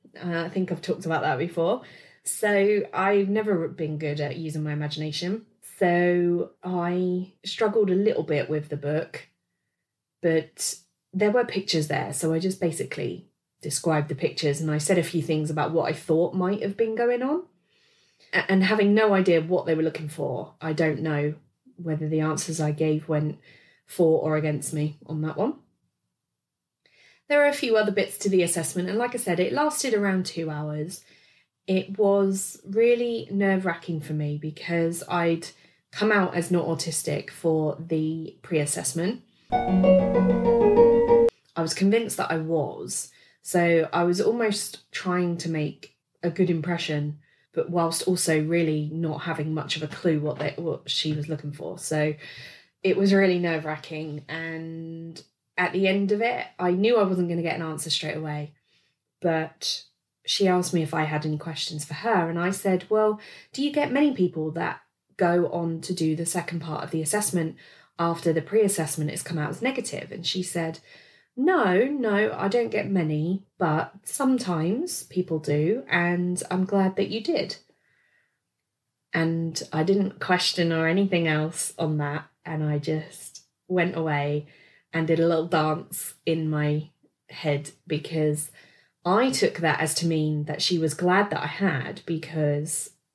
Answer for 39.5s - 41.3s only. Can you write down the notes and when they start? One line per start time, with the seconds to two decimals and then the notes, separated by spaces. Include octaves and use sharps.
39.52 A#2 F#5
39.68 F#3
39.83 F#3 C#5
39.99 A#2 C#5
40.14 F#3 B4
40.30 A#3 B4
40.45 A#2 A#4
40.60 A#2 G#4
40.76 C#4 A#4
40.92 C#4
41.07 A#2 A#4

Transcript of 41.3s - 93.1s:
I was convinced that I was. So I was almost trying to make a good impression but whilst also really not having much of a clue what they, what she was looking for. So it was really nerve wracking. And at the end of it, I knew I wasn't going to get an answer straight away, but she asked me if I had any questions for her, and I said, "Well, do you get many people that go on to do the second part of the assessment after the pre-assessment has come out as negative?" And she said no, no, I don't get many, but sometimes people do, and I'm glad that you did. And I didn't question or anything else on that, and I just went away and did a little dance in my head because I took that as to mean that she was glad that I had because